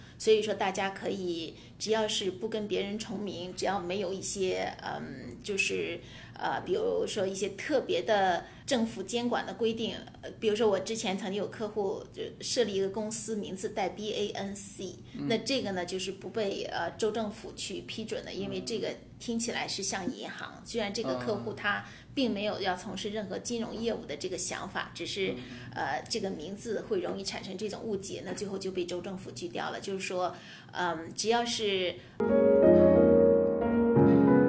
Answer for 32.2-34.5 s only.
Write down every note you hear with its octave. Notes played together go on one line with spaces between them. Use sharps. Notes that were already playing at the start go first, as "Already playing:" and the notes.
Already playing: F#3 G#3 A#3 G#4 A#4
C#4 C#5
F2 F3 G#3 D#4 D#5
C#4 C#5
A#3 A#4
A#3 A#4
F#2 C#3 F3 G#3
B3 B4